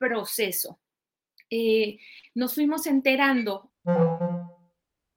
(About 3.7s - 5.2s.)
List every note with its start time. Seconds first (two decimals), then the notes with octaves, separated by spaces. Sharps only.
3.87 F3
3.96 E3
4.20 F3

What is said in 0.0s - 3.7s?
proceso, eh, nos fuimos enterando,